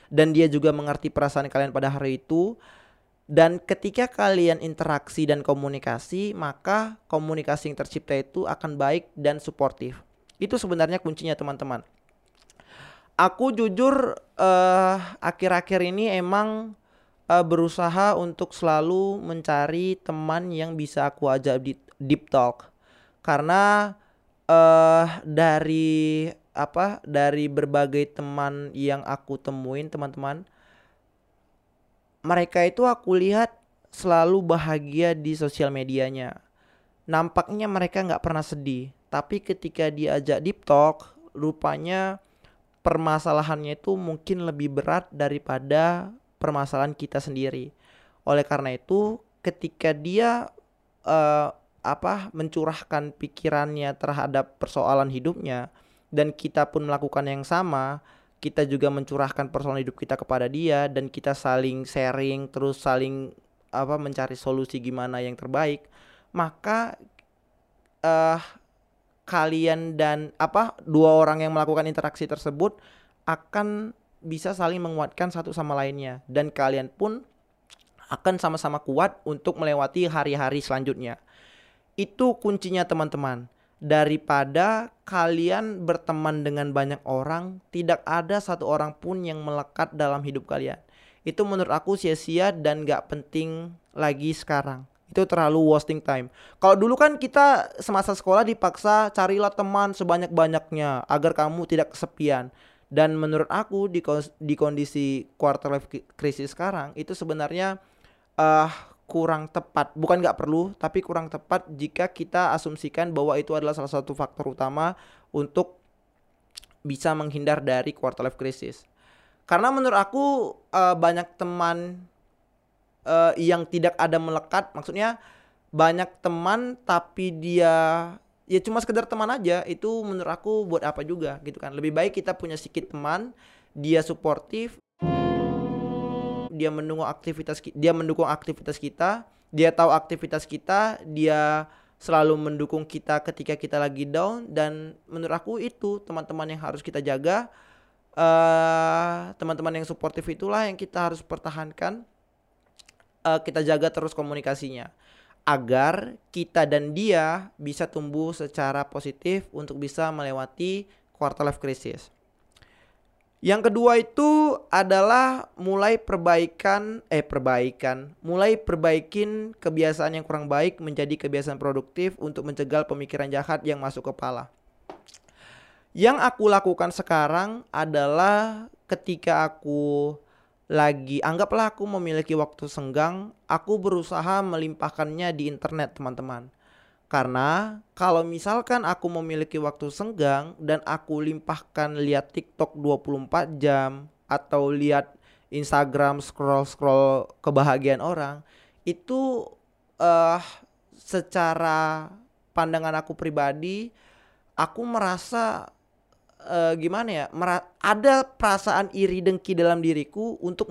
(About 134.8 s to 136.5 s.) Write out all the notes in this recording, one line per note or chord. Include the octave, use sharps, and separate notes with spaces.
F1 F2 C#3 F3 F4
B3